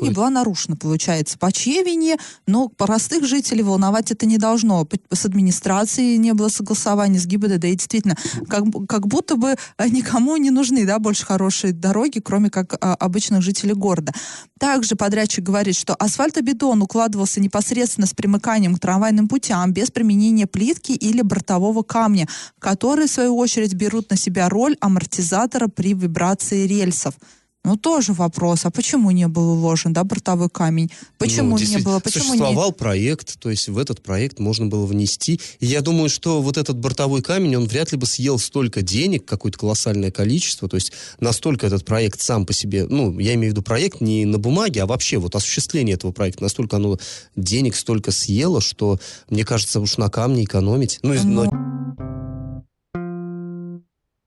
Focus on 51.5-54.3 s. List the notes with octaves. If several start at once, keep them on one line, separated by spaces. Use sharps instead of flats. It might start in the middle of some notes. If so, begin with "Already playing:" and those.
C#3 B3 C4
G1 C3
F3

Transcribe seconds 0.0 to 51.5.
выходит. была нарушена, получается. По чьей вине? Но простых жителей волновать это не должно. С администрацией не было согласования, с ГИБДД. И действительно, как, как будто бы э, никому не нужны да, больше хорошие дороги, кроме как а, обычных жителей города. Также подрядчик говорит, что асфальтобетон укладывался непосредственно с примыканием к трамвайным путям, без применения плитки или бортового камня, которые, в свою очередь, берут на себя роль амортизатора при вибрации рельсов. Ну, тоже вопрос, а почему не был уложен, да, бортовой камень? Почему Ну, не было? Почему Существовал проект, то есть в этот проект можно было внести. И я думаю, что вот этот бортовой камень, он вряд ли бы съел столько денег, какое-то колоссальное количество. То есть настолько этот проект сам по себе, ну, я имею в виду проект не на бумаге, а вообще вот осуществление этого проекта, настолько оно денег столько съело, что, мне кажется, уж на камне экономить. Ну, не... Ну,